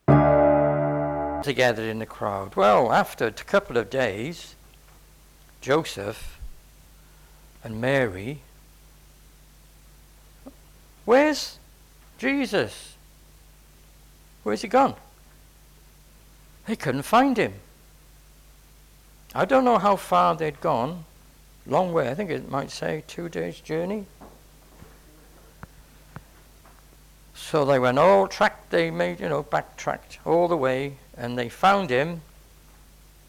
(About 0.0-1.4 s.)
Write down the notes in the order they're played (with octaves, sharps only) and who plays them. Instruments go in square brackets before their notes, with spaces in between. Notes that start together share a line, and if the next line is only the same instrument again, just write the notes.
[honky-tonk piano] D2 [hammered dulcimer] D5 D#5 G#5